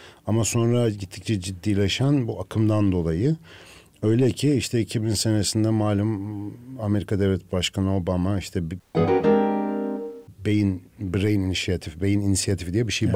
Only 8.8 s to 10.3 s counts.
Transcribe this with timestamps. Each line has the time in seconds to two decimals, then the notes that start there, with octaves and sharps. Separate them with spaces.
8.95 G2 B3 G#4 B4 E5 F#5
9.07 G3 C#4 F#4 G4 A#4 B4
9.23 G#3 C4 D4 G4 A#4